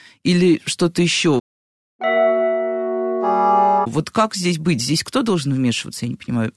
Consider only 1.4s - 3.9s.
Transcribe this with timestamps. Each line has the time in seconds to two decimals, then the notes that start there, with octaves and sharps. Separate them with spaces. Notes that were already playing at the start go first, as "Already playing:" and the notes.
2.01 A#3 F#4 E5 F#5
3.22 G3 G#4